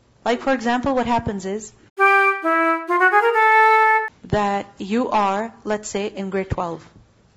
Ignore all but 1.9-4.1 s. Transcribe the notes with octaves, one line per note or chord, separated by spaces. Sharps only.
G4
E4
F4
F#4
G#4
A#4
A4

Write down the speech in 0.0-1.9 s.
Like for example, what happens is